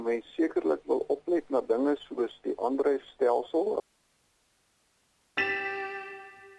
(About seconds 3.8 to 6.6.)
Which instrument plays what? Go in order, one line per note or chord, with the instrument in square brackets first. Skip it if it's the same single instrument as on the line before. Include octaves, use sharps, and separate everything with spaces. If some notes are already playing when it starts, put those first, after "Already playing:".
[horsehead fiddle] G4 [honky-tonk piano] A6 B6 E7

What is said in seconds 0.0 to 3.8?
'n mens sekerlik wil oplet na dinge soos die aandryfstelsel